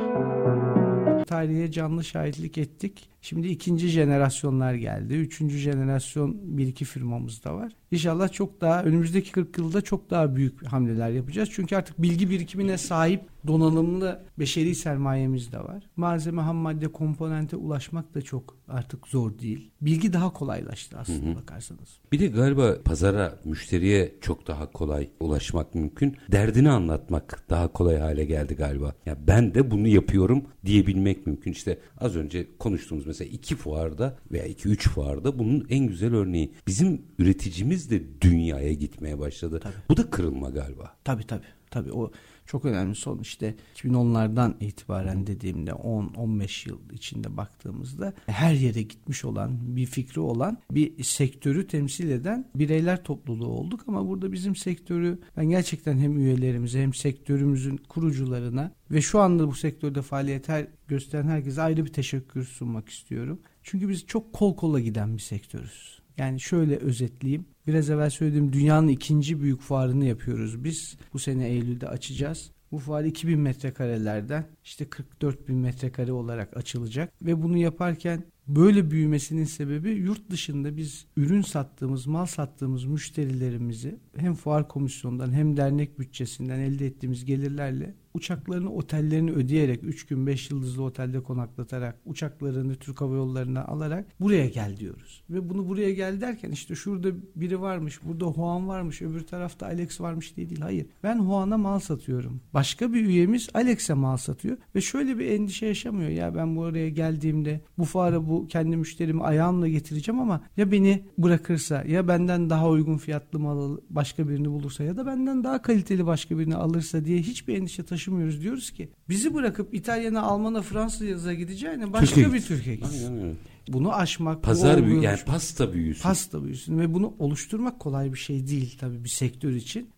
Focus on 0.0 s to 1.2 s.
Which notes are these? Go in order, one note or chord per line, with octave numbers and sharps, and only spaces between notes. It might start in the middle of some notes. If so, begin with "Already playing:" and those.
Already playing: A3 B3
C2
B2
F#3
D#4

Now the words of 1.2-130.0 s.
tarihe canlı şahitlik ettik. Şimdi ikinci jenerasyonlar geldi. Üçüncü jenerasyon bir iki firmamız da var. İnşallah çok daha önümüzdeki 40 yılda çok daha büyük hamleler yapacağız. Çünkü artık bilgi birikimine sahip donanımlı beşeri sermayemiz de var. Malzeme, ham madde, komponente ulaşmak da çok artık zor değil. Bilgi daha kolaylaştı aslında hı hı. bakarsanız. Bir de galiba pazara, müşteriye çok daha kolay ulaşmak mümkün. Derdini anlatmak daha kolay hale geldi galiba. Ya yani ben de bunu yapıyorum diyebilmek mümkün. İşte az önce konuştuğumuz mesela iki fuarda veya iki üç fuarda bunun en güzel örneği. Bizim üreticimiz de dünyaya gitmeye başladı. Tabii. Bu da kırılma galiba. Tabii tabii. Tabii o çok önemli son işte 2010'lardan itibaren dediğimde 10-15 yıl içinde baktığımızda her yere gitmiş olan bir fikri olan bir sektörü temsil eden bireyler topluluğu olduk ama burada bizim sektörü ben gerçekten hem üyelerimize hem sektörümüzün kurucularına ve şu anda bu sektörde faaliyet her, gösteren herkese ayrı bir teşekkür sunmak istiyorum. Çünkü biz çok kol kola giden bir sektörüz. Yani şöyle özetleyeyim. Biraz evvel söylediğim dünyanın ikinci büyük fuarını yapıyoruz biz. Bu sene Eylül'de açacağız. Bu fuar 2000 metrekarelerden işte 44 bin metrekare olarak açılacak ve bunu yaparken böyle büyümesinin sebebi yurt dışında biz ürün sattığımız, mal sattığımız müşterilerimizi hem fuar komisyonundan hem dernek bütçesinden elde ettiğimiz gelirlerle uçaklarını, otellerini ödeyerek 3 gün 5 yıldızlı otelde konaklatarak uçaklarını Türk Hava Yolları'na alarak buraya gel diyoruz. Ve bunu buraya gel derken işte şurada biri varmış, burada Huan varmış, öbür tarafta Alex varmış diye değil. Hayır. Ben Huan'a mal satıyorum. Başka bir üyemiz Alex'e mal satıyor ve şöyle bir endişe yaşamıyor. Ya ben buraya geldiğimde bu fuara bu kendi müşterimi ayağımla getireceğim ama ya beni bırakırsa ya benden daha uygun fiyatlı mal başka birini bulursa ya da benden daha kaliteli başka birini alırsa diye hiçbir endişe taşımıyor taşımıyoruz. Diyoruz ki bizi bırakıp İtalya'na, Alman'a, Fransa'ya gideceğine başka Türkiye. bir Türkiye gitsin. Bunu aşmak, pazar büyü yani pasta büyüsün. Pasta büyüsün ve bunu oluşturmak kolay bir şey değil tabii bir sektör için.